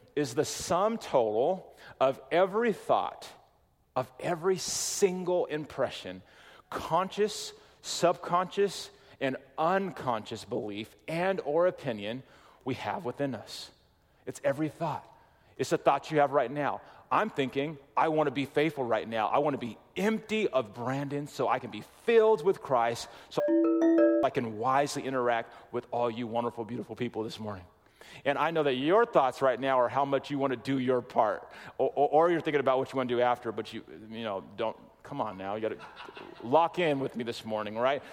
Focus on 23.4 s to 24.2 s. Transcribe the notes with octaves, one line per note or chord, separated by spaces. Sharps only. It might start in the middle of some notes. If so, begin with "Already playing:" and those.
Already playing: D5
E4
A#4
E4 E5
A#4 D5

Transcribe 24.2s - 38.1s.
I can wisely interact with all you wonderful, beautiful people this morning. And I know that your thoughts right now are how much you want to do your part. Or, or, or you're thinking about what you want to do after, but you, you know, don't, Come on now, you got to lock in with me this morning, right?